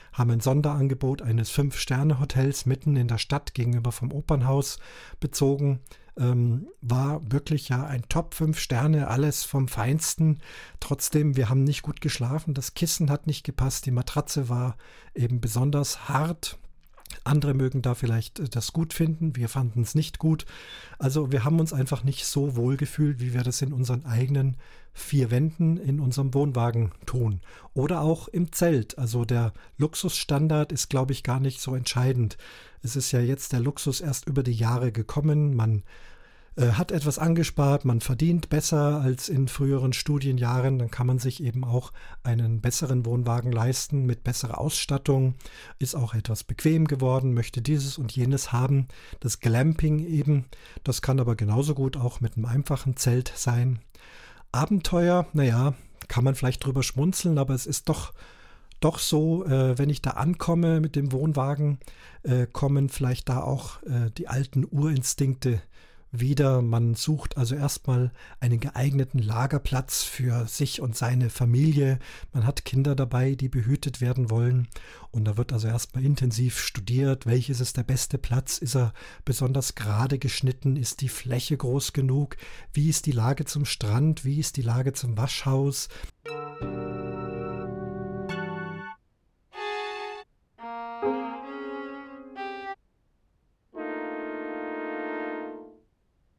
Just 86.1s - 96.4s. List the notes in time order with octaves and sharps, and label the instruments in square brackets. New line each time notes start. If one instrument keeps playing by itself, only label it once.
[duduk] D3 [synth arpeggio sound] A#4 E6
[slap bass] D#1 B2 D4 [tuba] G3 [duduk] F#4
[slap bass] G2 E3 [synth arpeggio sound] A5 C#6 F#6
[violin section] F#4 F#5 A5 [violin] G#4
[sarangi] A#3
[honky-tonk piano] C4 G#4
[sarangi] C#4
G4
[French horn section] A3 A#3 D4 D#4 F4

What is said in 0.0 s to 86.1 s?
haben ein Sonderangebot eines Fünf-Sterne-Hotels mitten in der Stadt gegenüber vom Opernhaus bezogen. Ähm, war wirklich ja ein Top 5 Sterne, alles vom Feinsten. Trotzdem, wir haben nicht gut geschlafen, das Kissen hat nicht gepasst, die Matratze war eben besonders hart, andere mögen da vielleicht äh, das gut finden, wir fanden es nicht gut. Also wir haben uns einfach nicht so wohl gefühlt, wie wir das in unseren eigenen vier Wänden in unserem Wohnwagen tun. Oder auch im Zelt. Also der Luxusstandard ist, glaube ich, gar nicht so entscheidend. Es ist ja jetzt der Luxus erst über die Jahre gekommen. Man hat etwas angespart, man verdient besser als in früheren Studienjahren, dann kann man sich eben auch einen besseren Wohnwagen leisten mit besserer Ausstattung, ist auch etwas bequem geworden, möchte dieses und jenes haben. Das Glamping eben, das kann aber genauso gut auch mit einem einfachen Zelt sein. Abenteuer, naja, kann man vielleicht drüber schmunzeln, aber es ist doch doch so, äh, wenn ich da ankomme mit dem Wohnwagen, äh, kommen vielleicht da auch äh, die alten Urinstinkte wieder. Man sucht also erstmal einen geeigneten Lagerplatz für sich und seine Familie. Man hat Kinder dabei, die behütet werden wollen. Und da wird also erstmal intensiv studiert, welches ist der beste Platz? Ist er besonders gerade geschnitten? Ist die Fläche groß genug? Wie ist die Lage zum Strand? Wie ist die Lage zum Waschhaus?